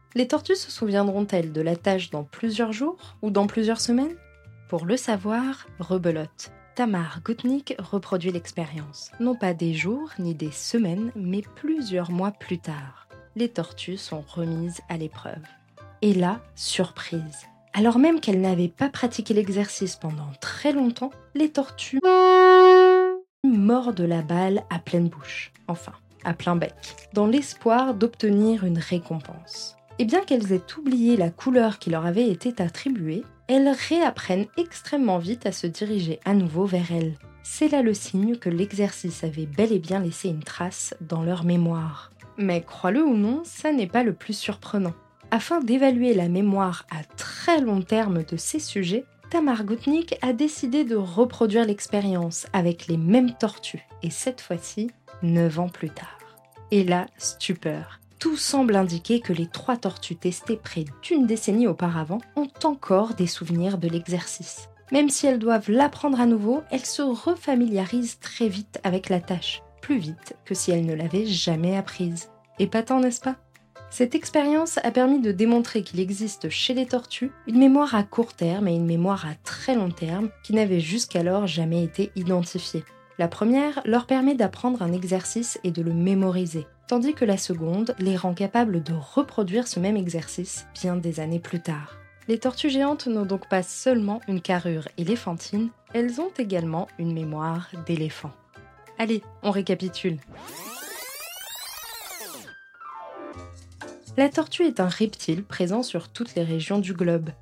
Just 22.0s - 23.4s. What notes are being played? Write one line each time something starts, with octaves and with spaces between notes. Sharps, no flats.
F#4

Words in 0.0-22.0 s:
Les tortues se souviendront-elles de la tâche dans plusieurs jours ou dans plusieurs semaines? Pour le savoir, rebelote. Tamar Gutnik reproduit l'expérience. Non pas des jours ni des semaines, mais plusieurs mois plus tard. Les tortues sont remises à l'épreuve. Et là, surprise, alors même qu'elles n'avaient pas pratiqué l'exercice pendant très longtemps, les tortues